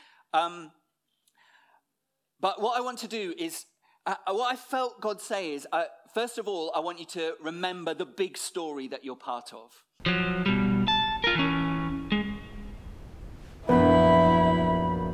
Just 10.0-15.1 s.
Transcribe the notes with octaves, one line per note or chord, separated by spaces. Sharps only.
F3 F#3
B2 G3
A5
F4 A#4
E3 C#4
G#3
A#1 F#2 B3 E4 B5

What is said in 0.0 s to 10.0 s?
Um, but what I want to do is, uh, uh what I felt God say is, uh, first of all, I want you to remember the big story that you're part of.